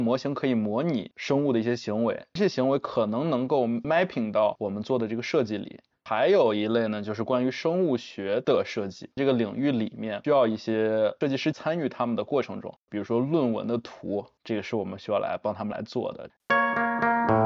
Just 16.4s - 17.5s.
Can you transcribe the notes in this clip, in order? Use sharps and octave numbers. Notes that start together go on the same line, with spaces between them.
A#3 C#5
A#3
A#3
A2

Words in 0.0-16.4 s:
模型可以模拟生物的一些行为，这些行为可能能够 mapping 到我们做的这个设计里。还有一类呢，就是关于生物学的设计，这个领域里面需要一些设计师参与他们的过程中，比如说论文的图，这个是我们需要来帮他们来做的。